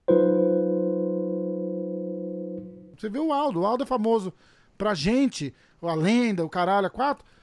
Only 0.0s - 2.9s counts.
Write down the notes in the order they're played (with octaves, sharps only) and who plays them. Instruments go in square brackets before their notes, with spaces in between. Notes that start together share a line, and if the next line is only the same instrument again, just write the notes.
[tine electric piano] F#3 D#4 F4 B4 C5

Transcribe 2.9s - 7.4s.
Você vê o Aldo. O Aldo é famoso pra gente, a lenda, o caralho, a quatro.